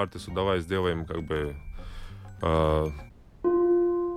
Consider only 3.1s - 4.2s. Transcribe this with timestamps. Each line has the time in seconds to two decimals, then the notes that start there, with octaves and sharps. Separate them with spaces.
3.44 F4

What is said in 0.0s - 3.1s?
Артису, давай сделаем как бы, э,